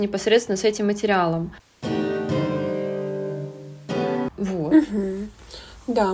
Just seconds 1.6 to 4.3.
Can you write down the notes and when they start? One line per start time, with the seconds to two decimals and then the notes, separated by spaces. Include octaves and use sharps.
1.82 D3 A3 B3 D4 D#4 G4
2.29 D3 G3 D#4 C5
3.89 B2 D3 B3 C#4 G4 A4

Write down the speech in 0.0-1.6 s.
непосредственно с этим материалом.